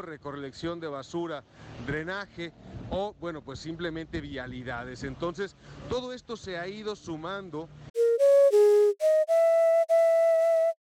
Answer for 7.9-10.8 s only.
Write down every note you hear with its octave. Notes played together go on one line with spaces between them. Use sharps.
A#4
C#5
G#4
D#5
E5
E5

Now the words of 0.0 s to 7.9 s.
recolección de basura, drenaje o, bueno, pues simplemente vialidades. Entonces, todo esto se ha ido sumando